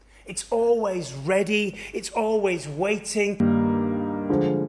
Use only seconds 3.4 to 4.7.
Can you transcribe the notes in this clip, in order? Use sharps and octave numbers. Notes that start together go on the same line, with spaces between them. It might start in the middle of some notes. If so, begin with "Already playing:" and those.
Already playing: G2 D#3 G3 A#3
D3 F3 G#3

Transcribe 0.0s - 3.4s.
It's always ready. It's always waiting.